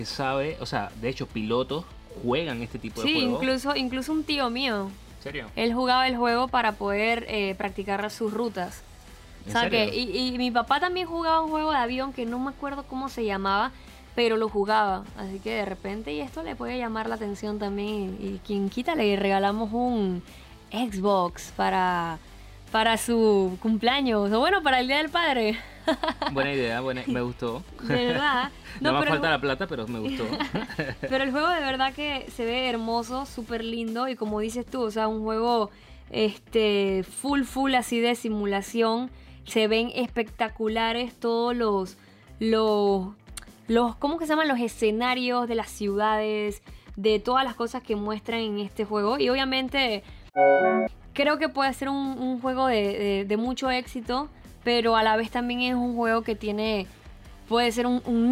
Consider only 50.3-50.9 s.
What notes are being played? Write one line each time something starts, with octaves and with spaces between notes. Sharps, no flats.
C#3 F#5
F#3 A3